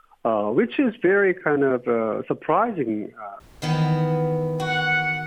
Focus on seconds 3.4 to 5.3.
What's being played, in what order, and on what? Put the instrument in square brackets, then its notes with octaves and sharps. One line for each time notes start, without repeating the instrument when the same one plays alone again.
[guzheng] D#3 E3 B3
[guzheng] F#4 [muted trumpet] F#5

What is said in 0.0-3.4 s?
which is very kind of surprising